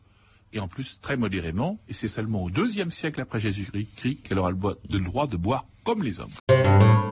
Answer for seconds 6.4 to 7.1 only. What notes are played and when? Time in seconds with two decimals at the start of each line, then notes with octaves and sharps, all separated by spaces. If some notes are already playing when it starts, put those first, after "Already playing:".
6.49 C3
6.64 G2
6.80 A2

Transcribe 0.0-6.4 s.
Et en plus très modérément, et c'est seulement au deuxième siècle après Jésus-Christ qu'elle aura le, droit de boire comme les hommes.